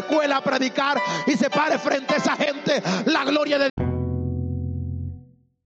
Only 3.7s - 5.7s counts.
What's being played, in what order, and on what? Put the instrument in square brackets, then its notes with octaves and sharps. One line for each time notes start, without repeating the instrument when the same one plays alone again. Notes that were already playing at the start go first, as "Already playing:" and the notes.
[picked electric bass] F1 B2